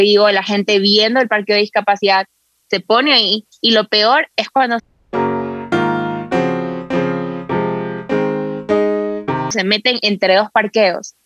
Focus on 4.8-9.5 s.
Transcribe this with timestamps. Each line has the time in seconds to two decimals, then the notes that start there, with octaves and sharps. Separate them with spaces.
5.13 F#2 C#3 F#3 A#3
5.72 G#2 D#3 A#3 F4
6.31 C#3 F3 C4 F#4
6.90 C#3 F3 C4
7.49 C3 F3 G#3
8.09 D#3 G#3 C4
8.69 G#3 D#4 G#4
9.28 C3 D#3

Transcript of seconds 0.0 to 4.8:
digo, la gente viendo el parqueo de discapacidad se pone ahí y lo peor es cuando